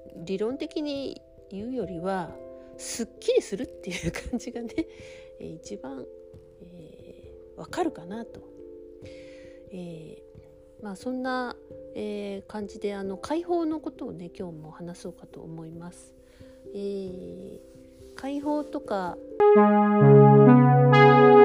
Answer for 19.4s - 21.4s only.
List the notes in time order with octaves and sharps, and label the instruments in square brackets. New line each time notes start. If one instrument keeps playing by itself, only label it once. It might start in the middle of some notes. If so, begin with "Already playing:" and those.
Already playing: [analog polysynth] G#4
G#3
C#3
B3
G#4